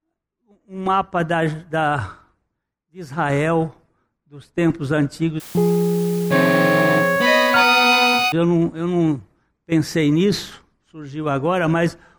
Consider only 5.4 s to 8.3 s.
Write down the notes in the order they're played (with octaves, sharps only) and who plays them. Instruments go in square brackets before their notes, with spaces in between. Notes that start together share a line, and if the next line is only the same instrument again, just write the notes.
[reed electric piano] F3 G#4
[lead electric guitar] C3 D#3 [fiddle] C4 [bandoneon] C#5
[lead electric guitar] B3 [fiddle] D#5 B5
[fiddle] F#5 D#6 [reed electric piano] A#5 F6